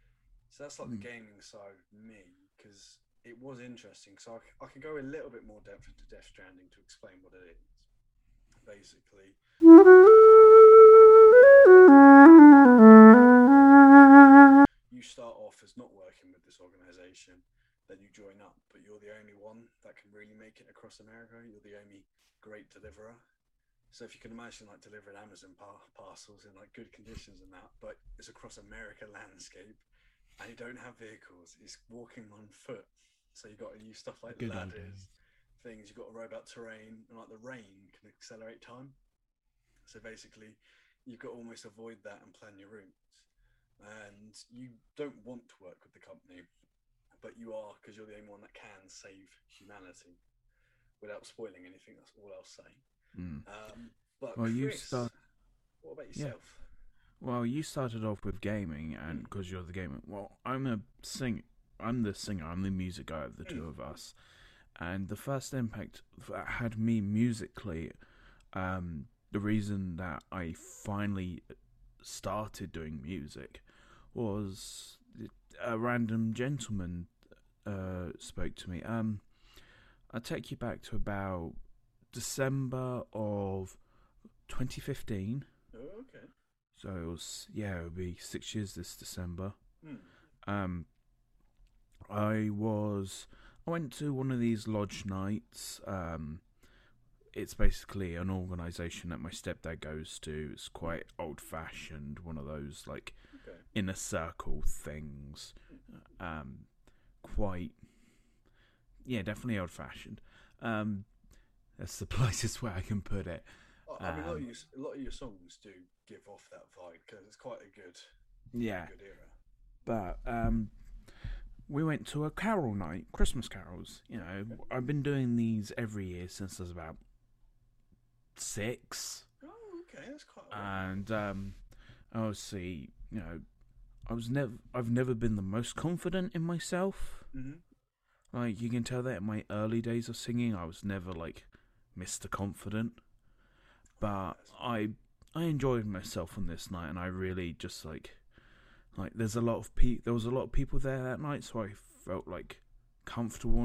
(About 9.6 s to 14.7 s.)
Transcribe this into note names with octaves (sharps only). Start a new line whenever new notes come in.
E4
G4
F#4
G4
A4
B4
C#5
F#4
C#4
E4
D4
C#4
B3
A3
B3
C#4